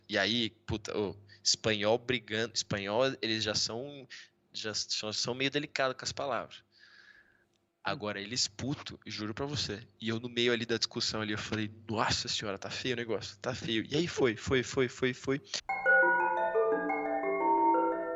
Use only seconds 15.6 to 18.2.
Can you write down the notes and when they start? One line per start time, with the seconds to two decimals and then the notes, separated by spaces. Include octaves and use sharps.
15.69 G5
15.86 C5
16.03 F4
16.20 A5
16.37 E5
16.55 A4
16.72 D4
16.89 G5
17.06 E5
17.23 G4
17.40 E4
17.58 E4
17.74 B4
17.92 E5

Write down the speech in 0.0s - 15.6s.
E aí, puta, o espanhol brigando. Espanhol, eles já são. Já, já são meio delicados com as palavras. Agora, eles puto, juro pra você. E eu no meio ali da discussão ali, eu falei, nossa senhora, tá feio o negócio, tá feio. E aí foi, foi, foi, foi, foi.